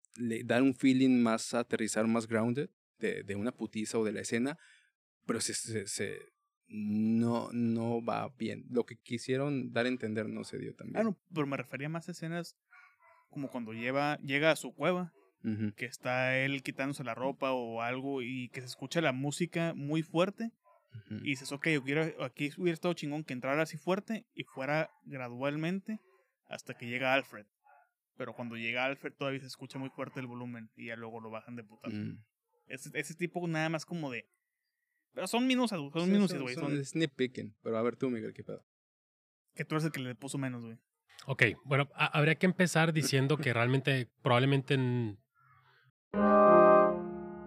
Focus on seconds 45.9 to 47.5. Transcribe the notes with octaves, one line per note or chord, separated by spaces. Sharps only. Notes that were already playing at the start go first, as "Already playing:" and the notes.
G#3 D4 G4 C5 D#5
F3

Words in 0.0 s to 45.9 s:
le, dar un feeling más aterrizar, más grounded de, de una putiza o de la escena. Pero se, se, se- no, no va bien. Lo que quisieron dar a entender no se dio también. No, pero me refería más a escenas como cuando lleva, llega a su cueva, que está él quitándose la ropa o algo y que se escucha la música muy fuerte. Y dices, ok, hubiera, aquí hubiera estado chingón que entrara así fuerte y fuera gradualmente hasta que llega Alfred. Pero cuando llega Alfred todavía se escucha muy fuerte el volumen y ya luego lo bajan de putazo. Mm. Ese, ese tipo nada más como de... Pero son minutos, son Sí, minutos, son- güey. son Son, sneak peeking. Pero a ver tú, Miguel, ¿qué pedo? que tú eres el que le puso menos, güey. Ok, bueno, ha- habría que empezar diciendo que realmente, probablemente, en-